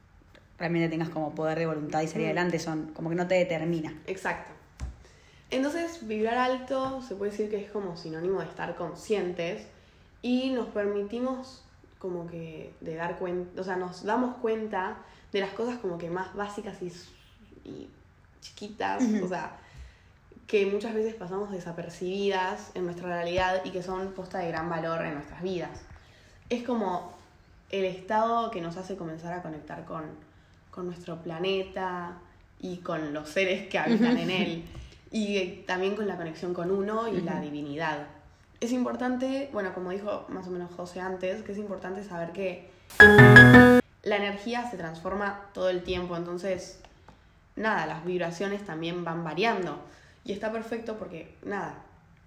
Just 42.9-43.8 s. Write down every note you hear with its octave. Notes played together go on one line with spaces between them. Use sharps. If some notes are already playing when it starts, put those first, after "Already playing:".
G#3 G#6
B2 A6
B3 G#6
B3 A6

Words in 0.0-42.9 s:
realmente tengas como poder de voluntad y salir Mm. adelante, son como que no te determina. Exacto. Entonces, vibrar alto se puede decir que es como sinónimo de estar conscientes y nos permitimos como que de dar cuenta, o sea, nos damos cuenta de las cosas como que más básicas y, y chiquitas, o sea, que muchas veces pasamos desapercibidas en nuestra realidad y que son posta de gran valor en nuestras vidas. Es como el estado que nos hace comenzar a conectar con, con nuestro planeta y con los seres que habitan en él. Y también con la conexión con uno y la divinidad. Es importante, bueno, como dijo más o menos José antes, que es importante saber que